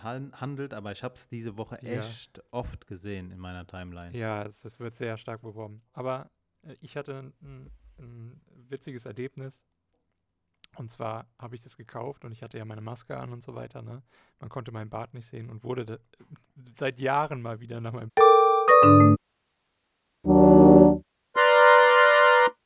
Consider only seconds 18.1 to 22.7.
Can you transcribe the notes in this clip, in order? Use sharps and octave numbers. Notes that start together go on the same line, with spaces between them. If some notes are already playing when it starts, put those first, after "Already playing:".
A4 A#4 G5 D6
B4 D5 C#6 D#6 A#6
G#2 D3 D4
A3
D#2 F#3 D4
B4 D5 A#5 C6 F6